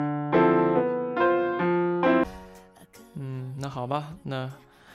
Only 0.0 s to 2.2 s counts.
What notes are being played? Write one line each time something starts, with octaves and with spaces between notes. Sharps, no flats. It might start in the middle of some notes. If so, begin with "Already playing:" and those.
Already playing: D3
F3 C4 E4 A4
B3
F4 C5
F3
C4 E4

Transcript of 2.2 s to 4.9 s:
嗯，那好吧，那